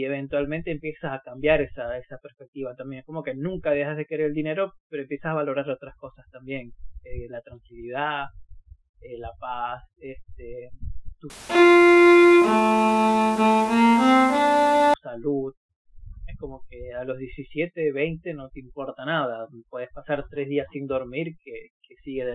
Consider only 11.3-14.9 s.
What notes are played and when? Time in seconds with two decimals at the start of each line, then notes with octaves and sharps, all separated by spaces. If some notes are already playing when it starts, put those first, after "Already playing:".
11.50 F4
12.44 A3
13.37 A3
13.69 A#3
13.99 C4
14.31 D4